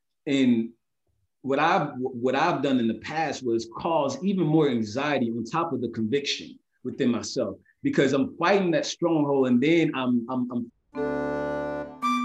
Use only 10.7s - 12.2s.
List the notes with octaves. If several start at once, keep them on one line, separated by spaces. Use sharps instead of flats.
D2 D3 C4 D4 A4
B3 D6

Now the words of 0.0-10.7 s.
and what I've what I've done in the past was cause even more anxiety on top of the conviction within myself because I'm fighting that stronghold and then I'm I'm, I'm